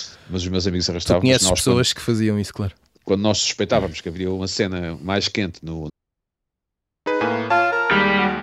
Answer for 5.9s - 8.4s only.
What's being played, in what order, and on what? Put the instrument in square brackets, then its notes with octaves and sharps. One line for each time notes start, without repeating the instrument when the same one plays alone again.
[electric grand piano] D#4 G#4 B4
[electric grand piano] A2 B4 G#5 [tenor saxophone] A#3
[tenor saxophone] F4 [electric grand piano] C#5 A5
[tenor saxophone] A#4
[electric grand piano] D#2 G#3 [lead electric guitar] G3
[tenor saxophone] F#4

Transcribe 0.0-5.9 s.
mas os meus amigos arrastavam. Tu conheces pessoas quando, que faziam isso, claro. Quando nós suspeitávamos que havia uma cena mais quente no.